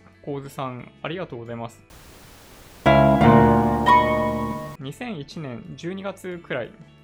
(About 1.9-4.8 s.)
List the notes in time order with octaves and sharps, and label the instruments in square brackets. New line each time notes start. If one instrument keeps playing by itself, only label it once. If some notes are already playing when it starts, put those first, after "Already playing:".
[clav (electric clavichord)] C#2 E4 F5 [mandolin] G#5
[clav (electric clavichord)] D2 A#2 [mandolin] F4 F#4
[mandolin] D#5 B5 C#6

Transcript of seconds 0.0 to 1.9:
コーズさん、ありがとうございます。